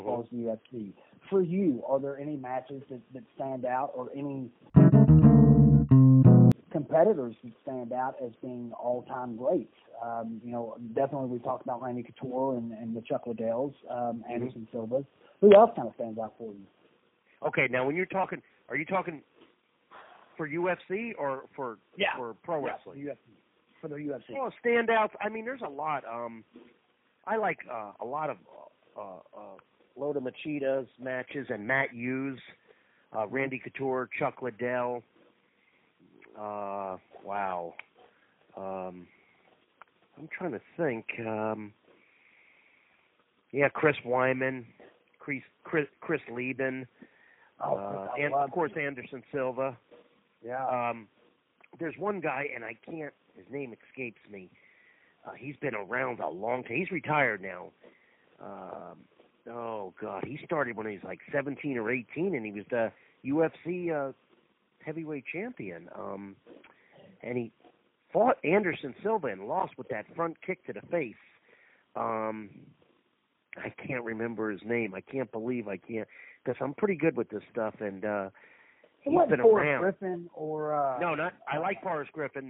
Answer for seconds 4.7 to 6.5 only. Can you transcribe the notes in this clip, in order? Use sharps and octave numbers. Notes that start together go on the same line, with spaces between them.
C#3 E3 F#3 G#3
C#3 G#3 A3
D#2 D#3
C#2 D3 A3 A#3
C3
B2 F3 G#3 B3